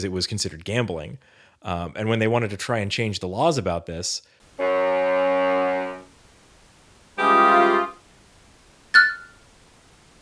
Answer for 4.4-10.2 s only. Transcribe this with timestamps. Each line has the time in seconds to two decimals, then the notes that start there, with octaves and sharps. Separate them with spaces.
4.60 F#2 C#4
7.19 E3 G3 G#3 C#4 F4 G4 D#6
8.94 F6 F#6 A6